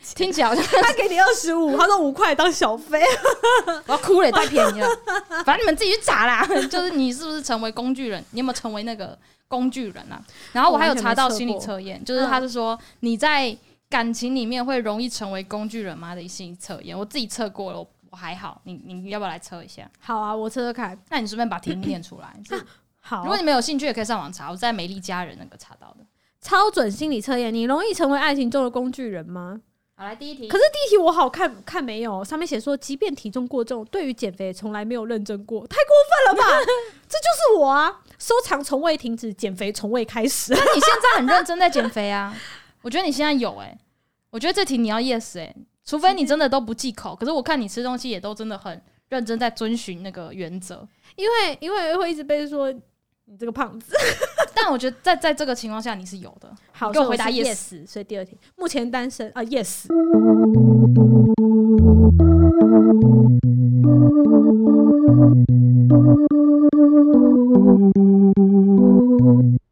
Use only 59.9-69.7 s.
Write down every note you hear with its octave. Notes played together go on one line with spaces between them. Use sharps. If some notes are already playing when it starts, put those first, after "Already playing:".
Already playing: E4
A3
B2
A3
A3
E2
E4
A3
B2
B2
D4
A3
D4
B2
B2
D4
D4
D4
B3
G3
G3
G3
B3
B2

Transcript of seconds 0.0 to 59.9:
听起来好像他给你二十五，他说五块当小费。我要哭了，也太便宜了。反正你们自己去查啦， 就是你是不是成为工具人？你有没有成为那个工具人啊？然后我还有查到心理测验，就是他是说你在感情里面会容易成为工具人吗的心理测验，我自己测过了，我我还好。你你要不要来测一下？好啊，我测测看。那你顺便把题目念出来。是好，如果你们有兴趣，也可以上网查，我在美丽佳人那个查到的。超准心理测验，你容易成为爱情中的工具人吗？好，来第一题。可是第一题我好看看没有，上面写说，即便体重过重，对于减肥从来没有认真过，太过分了吧？这就是我啊！收藏从未停止，减肥从未开始。那你现在很认真在减肥啊？我觉得你现在有哎、我觉得这题你要 yes 哎、除非你真的都不忌口。可是我看你吃东西也都真的很认真在遵循那个原则。因为因为会一直被说你这个胖子。但我觉得在在这个情况下你是有的。好，你给我回答 yes yes。所以第二题，目前单身啊，yes。